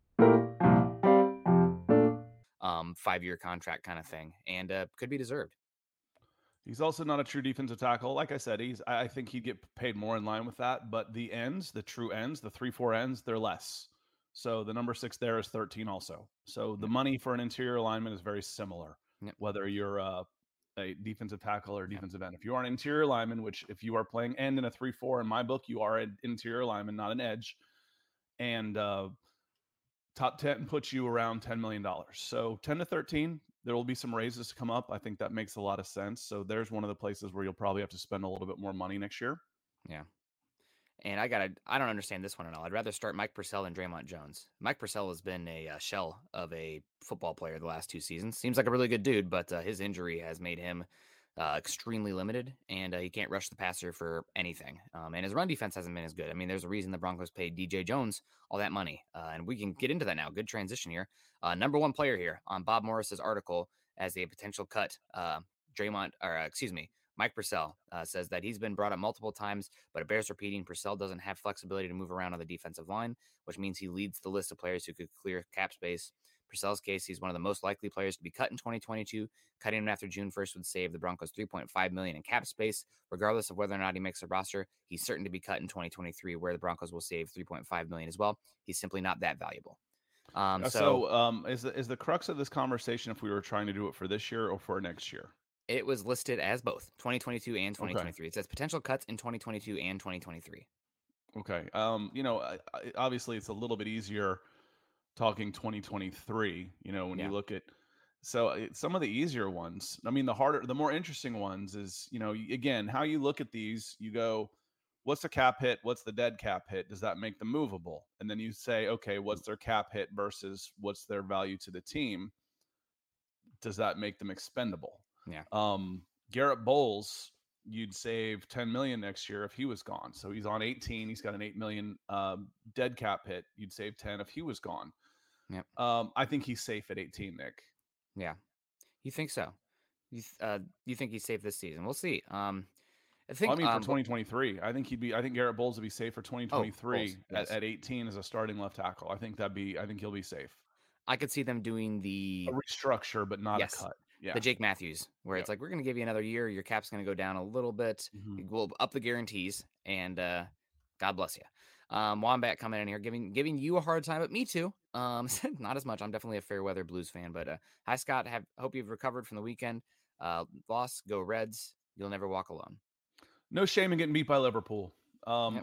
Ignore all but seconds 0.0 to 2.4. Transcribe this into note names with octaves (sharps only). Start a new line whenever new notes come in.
A#2 A3 E4 G4 A#4
C2 A#2 F3
G3 C4 G4 D5 F5
F2 C3 F3
A#2 A3 D4 A4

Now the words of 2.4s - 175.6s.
um, five year contract kind of thing, and uh, could be deserved. He's also not a true defensive tackle. Like I said, he's I think he'd get paid more in line with that. But the ends, the true ends, the three four ends, they're less. So the number six there is 13 also. So the money for an interior alignment is very similar, Yep. whether you're uh, a defensive tackle or defensive end. If you are an interior lineman, which if you are playing end in a three four, in my book, you are an interior lineman, not an edge. And uh, top 10 puts you around $10 million. So 10 to 13, there will be some raises to come up. I think that makes a lot of sense. So there's one of the places where you'll probably have to spend a little bit more money next year. Yeah. And I gotta, I don't understand this one at all. I'd rather start Mike Purcell than Dre'Mont Jones. Mike Purcell has been a uh, shell of a football player the last two seasons. Seems like a really good dude, but uh, his injury has made him uh, extremely limited, and uh, he can't rush the passer for anything. Um, and his run defense hasn't been as good. I mean, there's a reason the Broncos paid DJ Jones all that money, uh, and we can get into that now. Good transition here. Uh, number one player here on Bob Morris's article as a potential cut. Uh, Dre'Mont, or uh, excuse me, Mike Purcell uh, says that he's been brought up multiple times, but it bears repeating. Purcell doesn't have flexibility to move around on the defensive line, which means he leads the list of players who could clear cap space. Purcell's case, he's one of the most likely players to be cut in 2022. Cutting him after June 1st would save the Broncos 3.5 million in cap space, regardless of whether or not he makes a roster. He's certain to be cut in 2023, where the Broncos will save 3.5 million as well. He's simply not that valuable. Um, Uh, so, so um, is, the, is the crux of this conversation if we were trying to do it for this year or for next year? it was listed as both 2022 and 2023. It says potential cuts in 2022 and 2023. Okay. Um, you know, obviously it's a little bit easier talking 2023, you know, when Yeah. you look at so some of the easier ones. I mean, the harder the more interesting ones is, you know, again, how you look at these, you go what's the cap hit, what's the dead cap hit? Does that make them movable? And then you say, okay, what's their cap hit versus what's their value to the team? Does that make them expendable? Yeah. Um, Garett Bolles, you'd save 10 million next year if he was gone. So he's on 18. He's got an 8 million um, dead cap hit. You'd save 10 if he was gone. Yep. Um, I think he's safe at 18, Nick. Yeah, you think so? You th- uh, you think he's safe this season? We'll see. Um, I think. Well, I mean, for um, 2023, I think he'd be. I think Garett Bolles would be safe for 2023 Bolles, yes. at, at 18 as a starting left tackle. I think that'd be. I think he'll be safe. I could see them doing the A restructure, but not Yes. a cut. Yeah. the Jake Matthews, where Yep. it's like we're going to give you another year. Your cap's going to go down a little bit. Mhm. We'll up the guarantees, and uh, God bless you. Um, Wombat coming in here giving giving you a hard time, but me too. Um, not as much. I'm definitely a fair weather Blues fan, but uh, hi Scott. Have hope you've recovered from the weekend. Uh, loss, go Reds. You'll never walk alone. No shame in getting beat by Liverpool. Um, Yep.